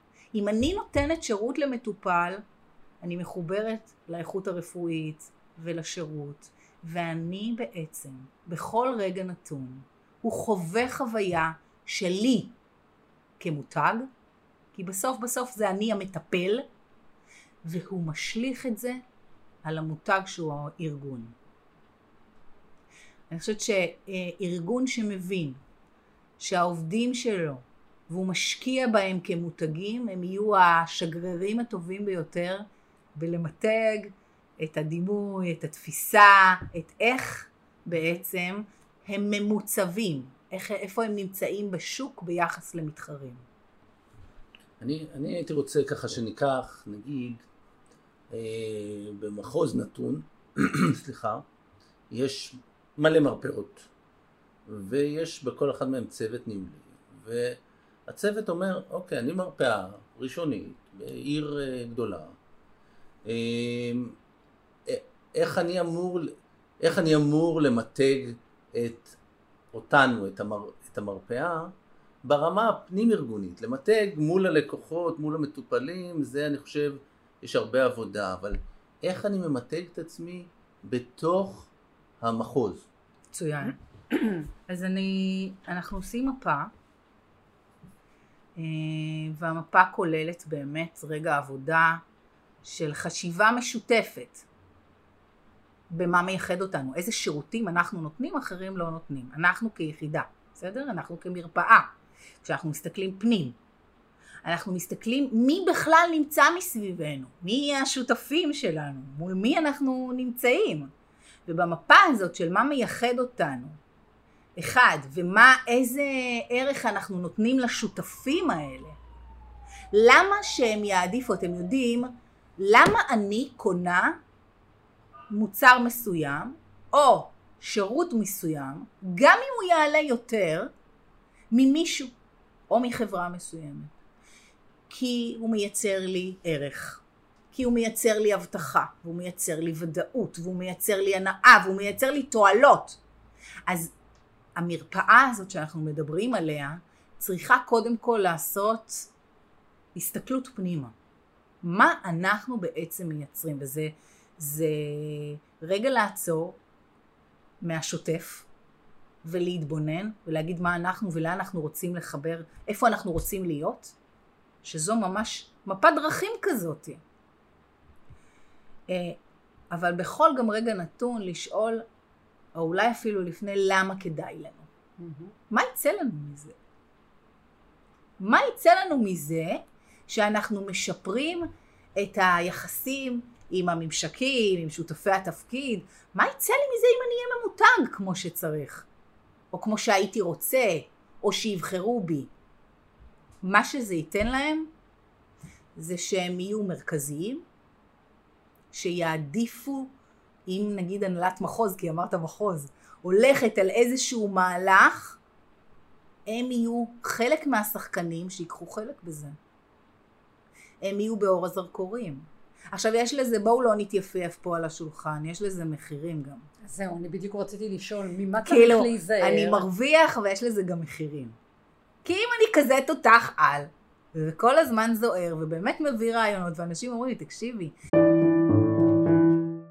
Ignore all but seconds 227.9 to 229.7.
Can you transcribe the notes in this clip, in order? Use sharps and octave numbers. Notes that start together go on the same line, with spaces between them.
E3 D5
E3
A2
E3
E3